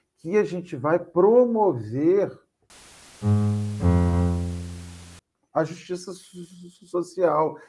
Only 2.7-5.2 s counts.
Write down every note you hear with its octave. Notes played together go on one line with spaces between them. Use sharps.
G#2
F2